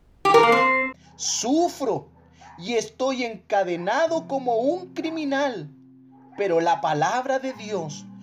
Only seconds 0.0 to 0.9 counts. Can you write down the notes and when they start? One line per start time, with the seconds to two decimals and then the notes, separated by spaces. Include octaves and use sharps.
0.25 G4
0.34 A#4
0.43 A#3
0.52 C4